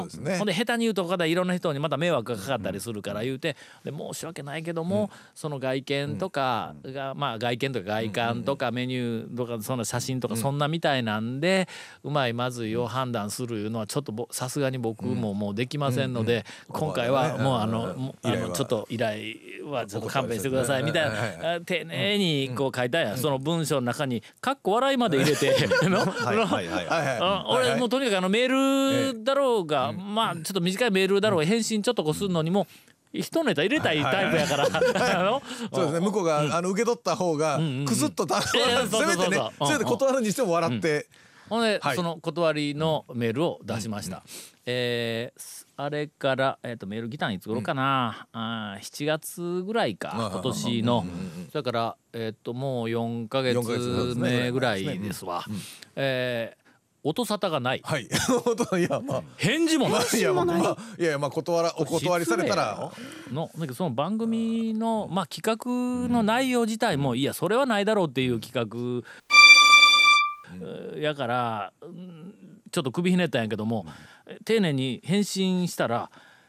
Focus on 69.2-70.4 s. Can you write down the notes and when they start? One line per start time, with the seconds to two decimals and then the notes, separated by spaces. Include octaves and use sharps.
69.33 D6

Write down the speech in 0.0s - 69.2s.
ね。ほんで下手に言うと他でいろんな人にまた迷惑がかかったりするから言うてで申し訳ないけども、その外見とかが、まあ外見とか外観とかメニューとかその写真とかそんなみたいなんで、うまいまずいを判断するいうのはちょっとぼさすがに僕ももうできませんので、今回はもうあの、あのちょっと依頼はちょっと勘弁してくださいみたいな。あ丁寧にこう書いたん。や、その文章の中に「かっこ笑い」まで入れての？はいはいはい。はいはい。あ俺もうとにかくあのメールだろうが、まあちょっと短いメールだろうが返信ちょっとこうするのにも一ネタ入れたいタイプやから、そうですね。向こうがあの受け取った方がくすっとたせめてねうんせめて断るにしても笑って。ほんで、はい。その断りのメールを出しました。えーすあれから、えー、とメール来たんいつ頃かな、あー7月ぐらいかあ今年の。だから、えー、ともう4ヶ四ヶ月月目ぐらいですわ。えー音沙汰がない。はい。いやまあ。返事もない。いやまあまあい。やいやまあ断らお断りされたら。のだけどその番組の、まあ、企画の内容自体も、いやそれはないだろうっていう企画、